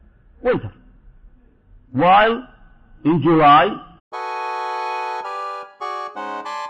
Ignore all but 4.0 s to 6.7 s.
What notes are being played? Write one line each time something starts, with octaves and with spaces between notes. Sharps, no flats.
F#4 A4 B4 D#5 G#5 C#6
G4 B4 D5 G#5 F6
F#4 G#4 D5 C#6
G#3 C#4 D#4 C5 F#5
D5 G#5 A5 B5 C6 D6